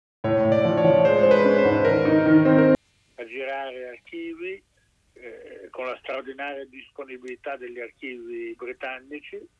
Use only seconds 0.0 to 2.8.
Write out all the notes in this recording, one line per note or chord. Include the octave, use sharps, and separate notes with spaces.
A2 C#5
A2
D5
F3
C#5
F3
G#3 C5
G#3 C5
B4
C#4
C5
G#2
D#3 A#4
D#4
D#3
C4
A#4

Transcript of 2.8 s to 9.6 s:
a girare archivi, eh, con la straordinaria disponibilità degli archivi britannici,